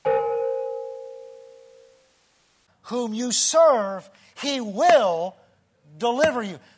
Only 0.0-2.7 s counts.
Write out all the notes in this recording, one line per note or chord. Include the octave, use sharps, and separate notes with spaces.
A#4 C5 G#5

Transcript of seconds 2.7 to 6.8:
whom you serve, he will deliver you.